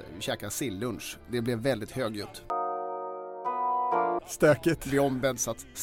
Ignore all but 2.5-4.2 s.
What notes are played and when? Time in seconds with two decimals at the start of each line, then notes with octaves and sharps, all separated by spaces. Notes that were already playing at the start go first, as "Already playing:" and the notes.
Already playing: F#3 A#3 D#4 A#4
3.44 B3 B4
3.91 F3 A3 A#3 D4 F4 A#4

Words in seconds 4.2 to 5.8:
Stökigt. Vi ombeds att